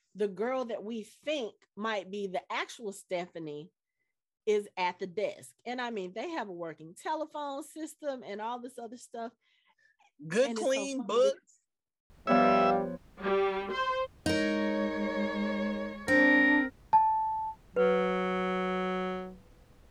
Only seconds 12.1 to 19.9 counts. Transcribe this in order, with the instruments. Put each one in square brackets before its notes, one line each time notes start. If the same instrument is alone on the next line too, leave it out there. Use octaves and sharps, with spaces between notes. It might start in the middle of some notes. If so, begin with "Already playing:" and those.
[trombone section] G2 G3 [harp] F3 B3 C#5 [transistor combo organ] E5 [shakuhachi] F5
[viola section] G3
C5
[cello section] G#3 C#5 [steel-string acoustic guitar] D#4 A#4
[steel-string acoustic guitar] C4 [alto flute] D4 [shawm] A#4
[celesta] A5
[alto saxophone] F#3 [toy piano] B4